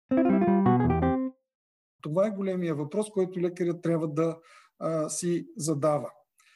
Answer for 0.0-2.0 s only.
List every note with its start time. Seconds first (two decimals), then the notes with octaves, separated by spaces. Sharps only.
0.11 C4
0.17 E4
0.25 F4
0.29 G3 E4
0.41 F4
0.47 G3
0.66 B2 F#4
0.80 E2 G#4
0.90 G4
1.02 C4 G4